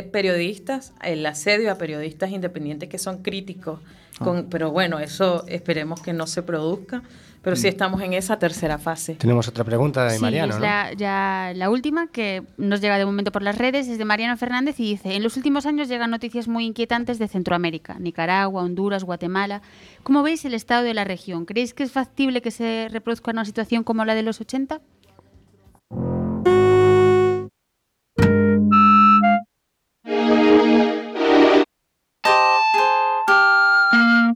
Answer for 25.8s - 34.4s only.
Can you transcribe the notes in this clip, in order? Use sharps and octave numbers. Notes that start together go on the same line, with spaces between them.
F1
G#1 F#4
G2 G#3 A#4
E6
F5
A#3 D#4 G#4
D4 E4 F#4 G4 A#4 D#5
G4 C5 D#5 A5
G#4 C5
G4 F6
A#3